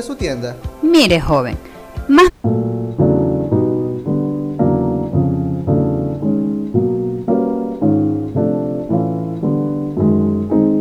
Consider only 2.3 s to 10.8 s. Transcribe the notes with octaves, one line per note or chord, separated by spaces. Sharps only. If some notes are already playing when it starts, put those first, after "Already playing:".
A#2 F#3 A3
E2 C#3 F#3 A3 D4
B2 G3 B3 D#4 G4
D3 G3 B3
E2 C#3 F#3 A#3 D4
F2 C#3 F3
E2 C#3 F#3 A3 D4
D#3 G#3 C#4
B2 F#3 A#3
G3 A#3 C#4 F#4 B4
G#2 D#3 G#3 C#4 F4
C3 F3 A3 D4
A2 E3 A3 C#4 F4
D3 G3 B3
F#2 D#3 G#3
D#3 G#3 C4 D#4 G#4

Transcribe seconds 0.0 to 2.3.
a su tienda? Mire joven, más